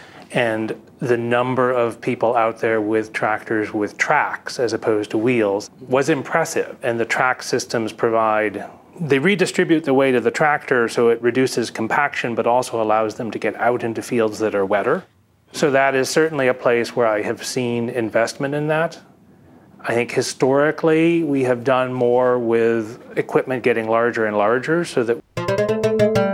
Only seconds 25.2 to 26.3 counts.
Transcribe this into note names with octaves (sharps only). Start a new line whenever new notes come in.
F3
G3
G#3
A3
A3
G#3
G3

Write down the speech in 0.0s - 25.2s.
and the number of people out there with tractors with tracks as opposed to wheels was impressive. And the track systems provide they redistribute the weight of the tractor so it reduces compaction but also allows them to get out into fields that are wetter. So that is certainly a place where I have seen investment in that. I think historically we have done more with equipment getting larger and larger so that